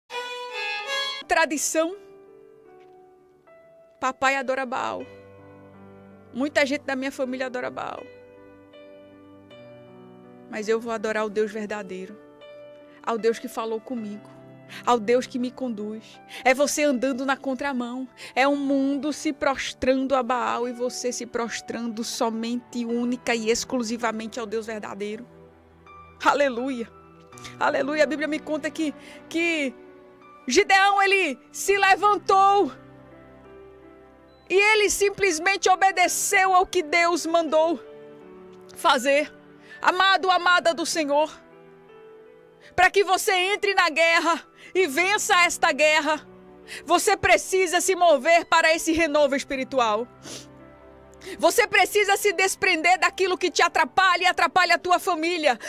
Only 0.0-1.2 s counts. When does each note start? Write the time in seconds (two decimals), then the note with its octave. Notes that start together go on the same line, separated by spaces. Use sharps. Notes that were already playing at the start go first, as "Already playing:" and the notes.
0.10 B4
0.51 G#4 A4
0.85 C#5 C6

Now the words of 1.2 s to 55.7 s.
tradição. Papai adora Baal. Muita gente da minha família adora Baal mas eu vou adorar o Deus verdadeiro, ao Deus que falou comigo, ao Deus que me conduz. É você andando na contramão, é um mundo se prostrando a Baal e você se prostrando somente, única e exclusivamente ao Deus verdadeiro. Aleluia. Aleluia. A Bíblia me conta que que Gideão ele se levantou e ele simplesmente obedeceu ao que Deus mandou fazer amado, amada do Senhor, para que você entre na guerra e vença esta guerra, você precisa se mover para esse renovo espiritual. Você precisa se desprender daquilo que te atrapalha e atrapalha a tua família.